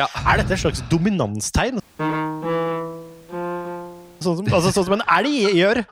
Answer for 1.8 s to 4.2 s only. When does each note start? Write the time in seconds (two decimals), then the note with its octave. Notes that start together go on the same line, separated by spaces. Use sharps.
2.00 D#3
2.44 E3
3.30 F3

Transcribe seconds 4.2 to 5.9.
Sånn som, altså, sånn som en elg gjør?